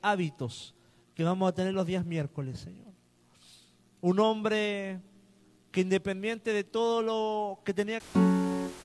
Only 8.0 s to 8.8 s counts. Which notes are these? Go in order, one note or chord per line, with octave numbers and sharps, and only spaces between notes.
F#3 C#4 F#4 A4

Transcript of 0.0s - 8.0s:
hábitos que vamos a tener los días miércoles, Señor. Un hombre que independiente de todo lo que tenía